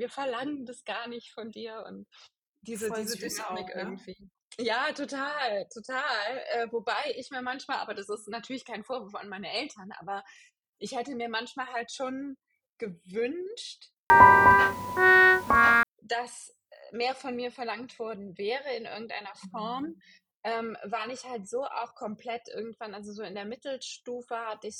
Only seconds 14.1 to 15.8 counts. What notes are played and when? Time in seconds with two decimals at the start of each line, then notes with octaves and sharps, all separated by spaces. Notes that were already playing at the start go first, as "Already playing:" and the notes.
Already playing: G4 A#5
14.20 B5
14.46 B5
14.99 F#4
15.50 A#3 C#6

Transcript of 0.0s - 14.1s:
Wir verlangen das gar nicht von dir und diese, diese Dynamik auch, irgendwie. Ja, total, total. Äh, wobei ich mir manchmal, aber das ist natürlich kein Vorwurf an meine Eltern, aber ich hätte mir manchmal halt schon gewünscht,